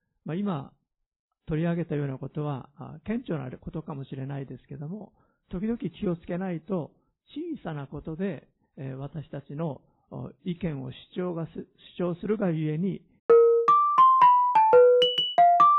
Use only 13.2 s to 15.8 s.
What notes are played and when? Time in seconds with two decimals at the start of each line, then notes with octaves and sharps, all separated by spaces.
13.30 A#4
13.68 D6
13.98 C6
14.22 B5
14.55 A5
14.73 B4
15.02 F#7
15.18 F#7
15.38 F5
15.60 D6